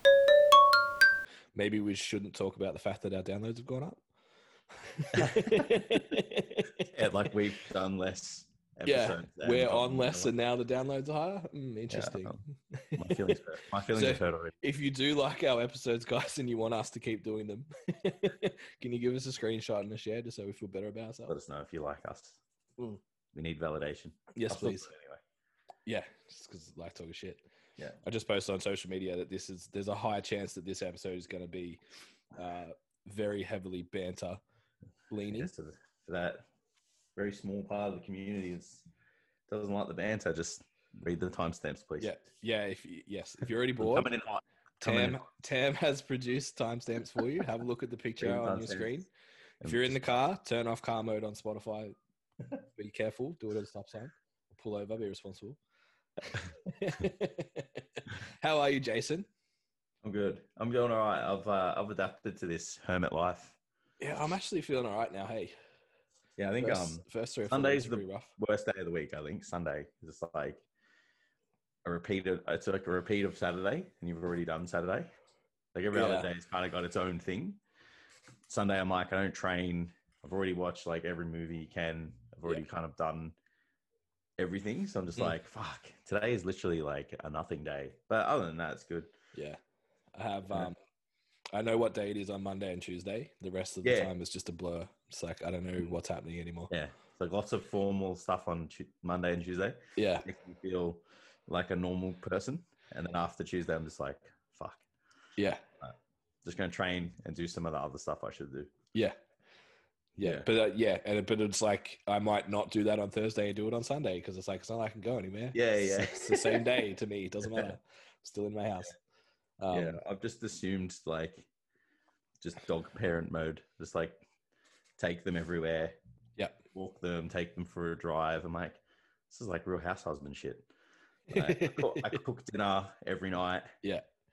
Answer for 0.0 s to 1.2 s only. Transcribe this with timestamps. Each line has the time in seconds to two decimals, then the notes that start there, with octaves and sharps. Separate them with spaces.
0.05 C#5
0.28 D5
0.52 C#6
0.73 F6
1.01 G6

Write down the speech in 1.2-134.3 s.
maybe we shouldn't talk about the fact that our downloads have gone up. Yeah, like we've done less. yeah, we're on less, and now the downloads are higher. Mm, interesting. um, My feelings. hurt. My feelings So- are hurt already. if you do like our episodes, guys, and you want us to keep doing them, can you give us a screenshot and a share just so we feel better about ourselves? Let us know if you like us. Mm. We need validation. Yes, please. Anyway. Yeah, just because like talking shit. Yeah. I just posted on social media that this is there's a high chance that this episode is going to be uh, very heavily banter leaning. For that very small part of the community that doesn't like the banter, just read the timestamps, please. Yeah, yeah. If you, yes, if you're already bored, coming in hot. Tam Tam has produced timestamps for you. Have a look at the picture on your screen. If you're in the car, turn off car mode on Spotify. Be careful. Do it at a stop sign. Pull over. Be responsible. How are you, Jason? I'm good. I'm doing all right. I've uh, I've adapted to this hermit life. Yeah, I'm actually feeling all right now. Hey, Yeah, I think first, um first three Sunday's days the- rough. worst day of the week. I think Sunday is just like a repeat of it's like a repeat of Saturday, and you've already done Saturday. Like every Yeah. other day, it's kind of got its own thing. Sunday, I'm like, I don't train. I've already watched like every movie you can. I've already Yeah. kind of done everything. So I'm just Mm. like, fuck. Today is literally like a nothing day. But other than that, it's good. Yeah, I have. Yeah. Um, I know what day it is on Monday and Tuesday. The rest of the Yeah. time is just a blur. It's like I don't know what's happening anymore. Yeah. It's like lots of formal stuff on Tu- Monday and Tuesday. Yeah, Makes me feel like a normal person. And then after Tuesday, I'm just like, fuck. yeah, Just going to train and do some of the other stuff I should do. yeah, yeah. But uh, yeah, and but it's like I might not do that on Thursday and do it on Sunday because it's like it's not like I can go anywhere. Yeah, yeah. It's, the same day to me. It doesn't matter. I'm still in my house. Um, yeah, I've just assumed like just dog parent mode. Just like take them everywhere. Yeah. Walk them, take them for a drive. I'm like, this is like real house husband shit. Like, I, cook, I cook dinner every night. Yeah.